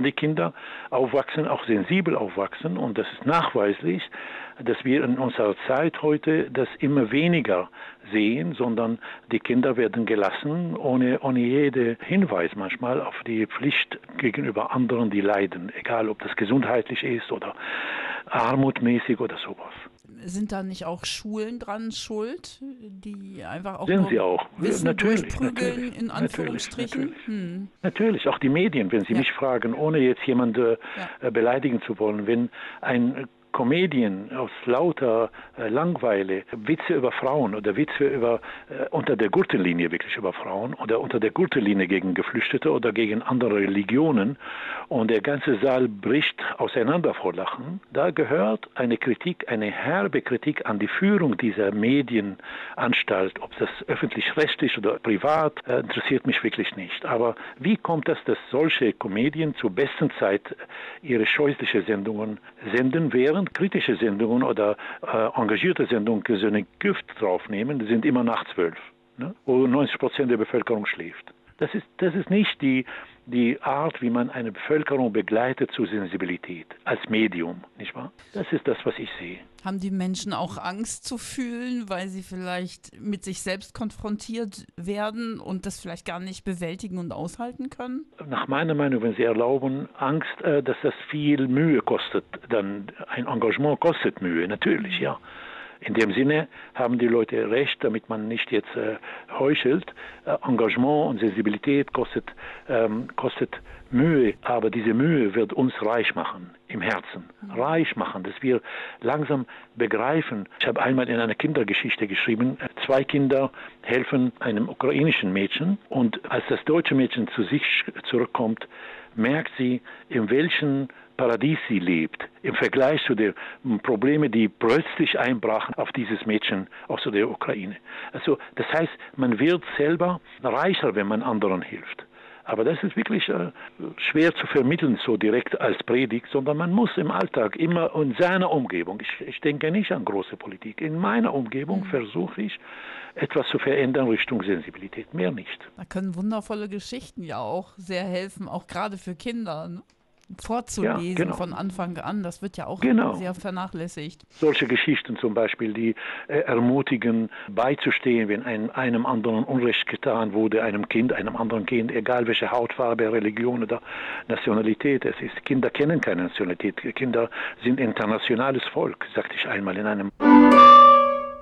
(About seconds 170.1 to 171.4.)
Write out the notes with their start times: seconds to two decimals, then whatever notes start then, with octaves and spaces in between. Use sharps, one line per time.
170.21 B3 D4
170.52 C#5 D5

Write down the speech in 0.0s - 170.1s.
die Kinder aufwachsen, auch sensibel aufwachsen und das ist nachweislich, dass wir in unserer Zeit heute das immer weniger sehen, sondern die Kinder werden gelassen, ohne, ohne jede Hinweis manchmal auf die Pflicht gegenüber anderen, die leiden, egal ob das gesundheitlich ist oder armutmäßig oder sowas. Sind da nicht auch Schulen dran schuld, die einfach auch Sind sie auch. Wissen natürlich, durchprügeln, natürlich, in Anführungsstrichen? Natürlich, hm. natürlich, auch die Medien, wenn Sie ja. mich fragen, ohne jetzt jemanden äh, ja. beleidigen zu wollen, wenn ein Comedien aus lauter äh, Langweile, Witze über Frauen oder Witze über äh, unter der Gürtellinie wirklich über Frauen oder unter der Gürtellinie gegen Geflüchtete oder gegen andere Religionen und der ganze Saal bricht auseinander vor Lachen. Da gehört eine Kritik, eine herbe Kritik an die Führung dieser Medienanstalt, ob das öffentlich-rechtlich oder privat, äh, interessiert mich wirklich nicht. Aber wie kommt es, dass solche Comedien zur besten Zeit ihre scheußliche Sendungen senden, während kritische Sendungen oder äh, engagierte Sendungen so eine Gift draufnehmen, sind immer nach zwölf, ne? wo 90 Prozent der Bevölkerung schläft. Das ist, das ist nicht die, die Art, wie man eine Bevölkerung begleitet zur Sensibilität als Medium, nicht wahr? Das ist das, was ich sehe. Haben die Menschen auch Angst zu fühlen, weil sie vielleicht mit sich selbst konfrontiert werden und das vielleicht gar nicht bewältigen und aushalten können? Nach meiner Meinung, wenn Sie erlauben, Angst, äh, dass das viel Mühe kostet. Dann ein Engagement kostet Mühe, natürlich, ja. In dem Sinne haben die Leute recht, damit man nicht jetzt äh, heuchelt. Äh, Engagement und Sensibilität kostet, ähm, kostet Mühe, aber diese Mühe wird uns reich machen im Herzen, reich machen, dass wir langsam begreifen. Ich habe einmal in einer Kindergeschichte geschrieben, zwei Kinder helfen einem ukrainischen Mädchen und als das deutsche Mädchen zu sich zurückkommt, merkt sie, in welchen Paradies sie lebt, im Vergleich zu den Problemen, die plötzlich einbrachen auf dieses Mädchen aus der Ukraine. Also das heißt, man wird selber reicher, wenn man anderen hilft. Aber das ist wirklich äh, schwer zu vermitteln, so direkt als Predigt, sondern man muss im Alltag immer in seiner Umgebung, ich, ich denke nicht an große Politik, in meiner Umgebung mhm. versuche ich, etwas zu verändern Richtung Sensibilität, mehr nicht. Da können wundervolle Geschichten ja auch sehr helfen, auch gerade für Kinder. Ne? Vorzulesen ja, genau. von Anfang an. Das wird ja auch genau. sehr vernachlässigt. Solche Geschichten zum Beispiel, die äh, ermutigen, beizustehen, wenn ein, einem anderen Unrecht getan wurde, einem Kind, einem anderen Kind, egal welche Hautfarbe, Religion oder Nationalität es ist. Kinder kennen keine Nationalität. Kinder sind internationales Volk, sagte ich einmal in einem